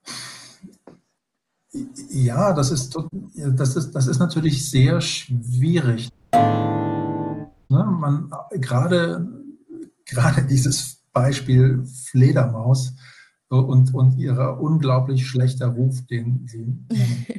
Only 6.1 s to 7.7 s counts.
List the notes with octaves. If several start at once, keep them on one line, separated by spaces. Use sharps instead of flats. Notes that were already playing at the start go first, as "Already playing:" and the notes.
E2 A2 D3 D#3 D4 F5